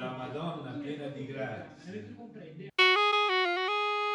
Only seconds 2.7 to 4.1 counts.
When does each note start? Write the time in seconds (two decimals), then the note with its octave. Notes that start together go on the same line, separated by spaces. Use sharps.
2.79 F#4
2.96 G#4
3.12 G#4
3.29 F#4
3.45 F4
3.57 F#4
3.68 G#4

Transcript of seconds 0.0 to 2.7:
la Madonna piena di grazia. comprende